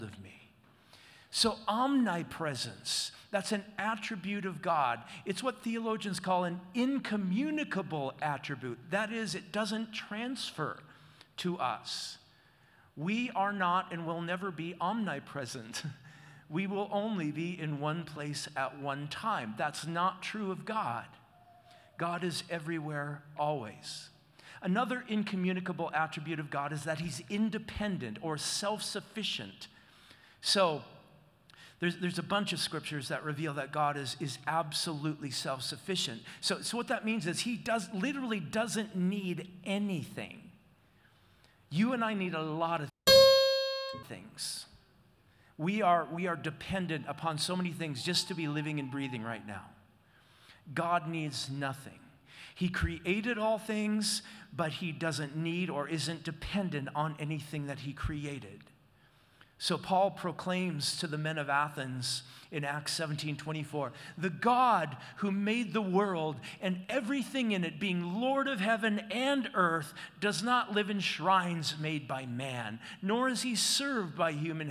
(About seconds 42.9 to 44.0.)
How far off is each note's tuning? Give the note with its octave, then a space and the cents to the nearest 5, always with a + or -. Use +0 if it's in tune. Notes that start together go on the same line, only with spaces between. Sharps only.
C5 +45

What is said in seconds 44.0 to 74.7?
things. We are, we are dependent upon so many things just to be living and breathing right now. God needs nothing. He created all things, but He doesn't need or isn't dependent on anything that He created. So Paul proclaims to the men of Athens in Acts 17 24, the God who made the world and everything in it, being Lord of heaven and earth, does not live in shrines made by man, nor is he served by human